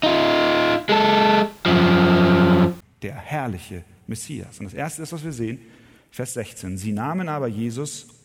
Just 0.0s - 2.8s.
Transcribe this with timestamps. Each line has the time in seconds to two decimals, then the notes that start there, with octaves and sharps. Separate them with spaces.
0.03 D#4 F4
0.89 G#3 A4
1.66 F#2 F3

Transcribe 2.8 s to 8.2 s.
der herrliche Messias. Und das Erste ist, was wir sehen, Vers 16. Sie nahmen aber Jesus